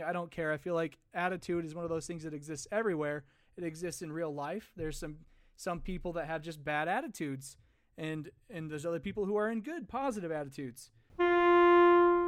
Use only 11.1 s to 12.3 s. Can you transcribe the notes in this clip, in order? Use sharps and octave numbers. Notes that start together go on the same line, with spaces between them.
F4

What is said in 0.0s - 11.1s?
I don't care. I feel like attitude is one of those things that exists everywhere. It exists in real life. There's some some people that have just bad attitudes and and there's other people who are in good positive attitudes.